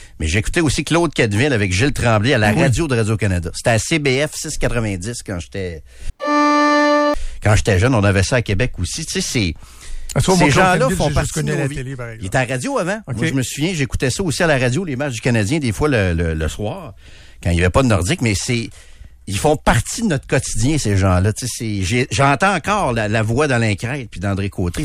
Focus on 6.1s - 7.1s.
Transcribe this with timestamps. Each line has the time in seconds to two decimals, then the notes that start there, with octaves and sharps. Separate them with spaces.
6.23 D4 D5